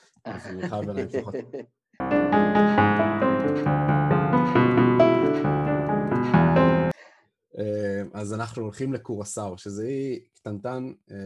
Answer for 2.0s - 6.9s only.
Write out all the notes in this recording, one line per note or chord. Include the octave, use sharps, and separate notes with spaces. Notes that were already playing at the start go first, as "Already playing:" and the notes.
Already playing: C2 C3
D4
G#3
G#3
G#2
E4
C4
D3
D2
D2
F3
B3
B2
B2
E4
D3
D2
D4
G#3
B2
E2
C4